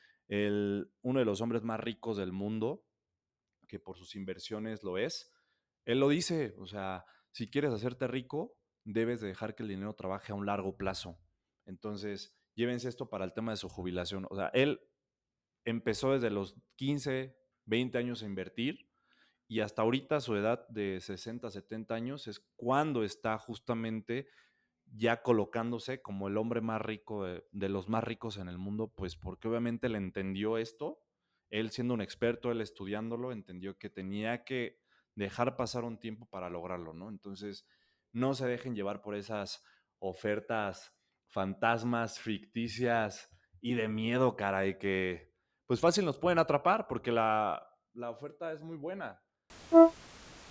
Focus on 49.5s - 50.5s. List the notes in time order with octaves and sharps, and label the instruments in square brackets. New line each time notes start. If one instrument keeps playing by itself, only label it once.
[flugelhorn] E4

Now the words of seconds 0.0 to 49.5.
el, uno de los hombres más ricos del mundo, que por sus inversiones lo es. Él lo dice, o sea, si quieres hacerte rico, debes de dejar que el dinero trabaje a un largo plazo. Entonces, llévense esto para el tema de su jubilación. O sea, él empezó desde los 15, 20 años a invertir y hasta ahorita su edad de 60, 70 años es cuando está justamente ya colocándose como el hombre más rico de, los más ricos en el mundo, pues porque obviamente le entendió esto, él siendo un experto, él estudiándolo, entendió que tenía que dejar pasar un tiempo para lograrlo, ¿no? Entonces, no se dejen llevar por esas ofertas fantasmas, ficticias y de miedo, caray, que pues fácil nos pueden atrapar porque la, la oferta es muy buena,